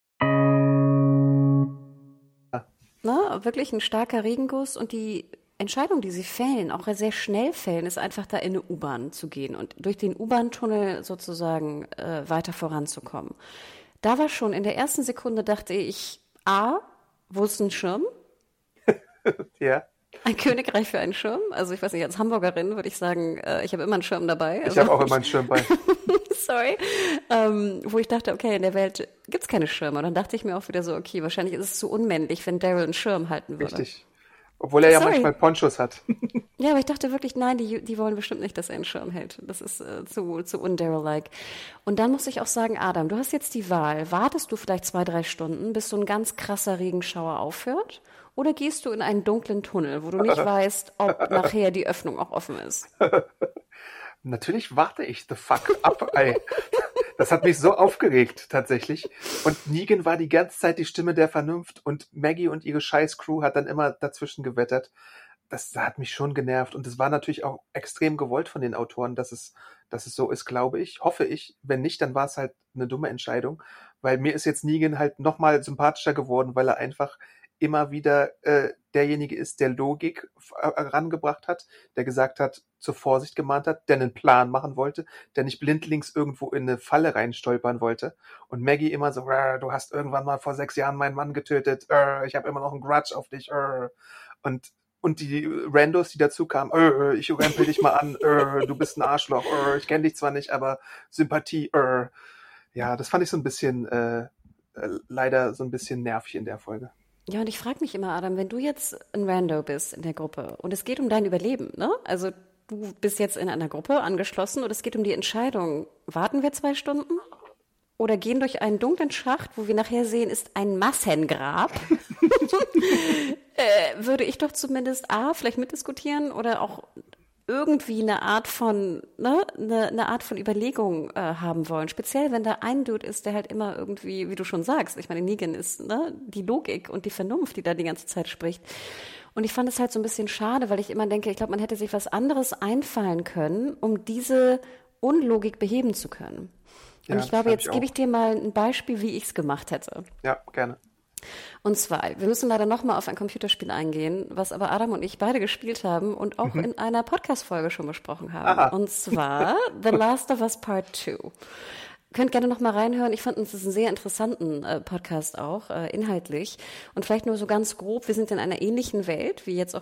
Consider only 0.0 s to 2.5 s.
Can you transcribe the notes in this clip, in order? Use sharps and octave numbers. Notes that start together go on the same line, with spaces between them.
C#3 D#5 B5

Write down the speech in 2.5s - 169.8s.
Also, ne, wirklich ein starker Regenguss und die Entscheidung, die sie fällen, auch sehr schnell fällen, ist einfach da in eine U-Bahn zu gehen und durch den U-Bahn-Tunnel sozusagen äh, weiter voranzukommen. Da war schon in der ersten Sekunde dachte ich, A, wo ist ein Schirm? ja. Ein Königreich für einen Schirm? Also ich weiß nicht, als Hamburgerin würde ich sagen, äh, ich habe immer einen Schirm dabei. Also, ich habe auch immer einen Schirm bei. Sorry. Ähm, wo ich dachte, okay, in der Welt gibt's keine Schirme. Und dann dachte ich mir auch wieder so, okay, wahrscheinlich ist es zu unmännlich, wenn Daryl einen Schirm halten würde. Richtig. Obwohl er ja Sorry. manchmal Ponchos hat. ja, aber ich dachte wirklich, nein, die, die wollen bestimmt nicht, dass er einen Schirm hält. Das ist äh, zu, zu undaryl-like. Und dann muss ich auch sagen, Adam, du hast jetzt die Wahl. Wartest du vielleicht zwei, drei Stunden, bis so ein ganz krasser Regenschauer aufhört? Oder gehst du in einen dunklen Tunnel, wo du nicht weißt, ob nachher die Öffnung auch offen ist? Natürlich warte ich the fuck up, ey. Das hat mich so aufgeregt, tatsächlich. Und Negan war die ganze Zeit die Stimme der Vernunft und Maggie und ihre Scheiß-Crew hat dann immer dazwischen gewettert. Das, das hat mich schon genervt. Und es war natürlich auch extrem gewollt von den Autoren, dass es, dass es so ist, glaube ich. Hoffe ich. Wenn nicht, dann war es halt eine dumme Entscheidung. Weil mir ist jetzt Negan halt nochmal sympathischer geworden, weil er einfach immer wieder äh, derjenige ist, der Logik herangebracht hat, der gesagt hat, zur Vorsicht gemahnt hat, der einen Plan machen wollte, der nicht blindlings irgendwo in eine Falle reinstolpern wollte. Und Maggie immer so, du hast irgendwann mal vor sechs Jahren meinen Mann getötet, ich habe immer noch einen Grudge auf dich. Und und die Randos, die dazu kamen, ich rempel dich mal an, du bist ein Arschloch, ich kenne dich zwar nicht, aber Sympathie. Ja, das fand ich so ein bisschen äh, äh, leider so ein bisschen nervig in der Folge. Ja, und ich frage mich immer, Adam, wenn du jetzt ein Rando bist in der Gruppe und es geht um dein Überleben, ne? Also du bist jetzt in einer Gruppe angeschlossen und es geht um die Entscheidung, warten wir zwei Stunden oder gehen durch einen dunklen Schacht, wo wir nachher sehen, ist ein Massengrab, äh, würde ich doch zumindest A, vielleicht mitdiskutieren oder auch irgendwie eine Art von, ne, eine, eine Art von Überlegung äh, haben wollen. Speziell, wenn da ein Dude ist, der halt immer irgendwie, wie du schon sagst, ich meine, Negan ist ne, die Logik und die Vernunft, die da die ganze Zeit spricht. Und ich fand es halt so ein bisschen schade, weil ich immer denke, ich glaube, man hätte sich was anderes einfallen können, um diese Unlogik beheben zu können. Und ja, ich glaube, jetzt gebe ich dir mal ein Beispiel, wie ich es gemacht hätte. Ja, gerne. Und zwar, wir müssen leider nochmal auf ein Computerspiel eingehen, was aber Adam und ich beide gespielt haben und auch mhm. in einer Podcast-Folge schon besprochen haben. Aha. Und zwar The Last of Us Part 2. Könnt gerne noch mal reinhören. Ich fand uns das einen sehr interessanten äh, Podcast auch, äh, inhaltlich. Und vielleicht nur so ganz grob, wir sind in einer ähnlichen Welt, wie jetzt auch